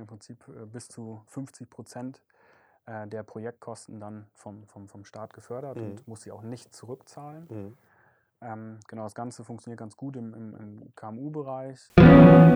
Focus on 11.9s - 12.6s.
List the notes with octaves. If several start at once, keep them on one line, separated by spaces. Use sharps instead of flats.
E3 F3 B3 C#4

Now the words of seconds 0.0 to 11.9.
im Prinzip äh, bis zu 50 Prozent äh, der Projektkosten dann vom, vom, vom Staat gefördert mhm. und muss sie auch nicht zurückzahlen. Mhm. Ähm, genau, das Ganze funktioniert ganz gut im, im, im KMU-Bereich.